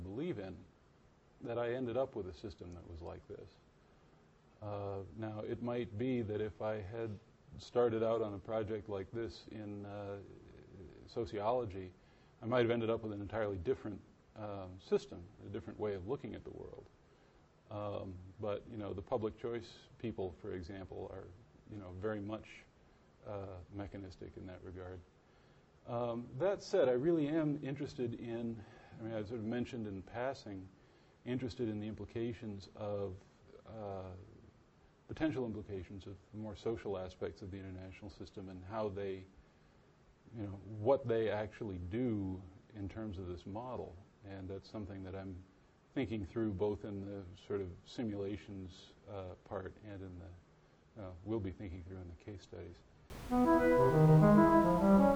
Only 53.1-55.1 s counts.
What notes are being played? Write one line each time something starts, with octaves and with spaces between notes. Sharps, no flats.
B3
E4
B4
C3
D#3
D#3
G#3
E4
E4
F3
G3
C#4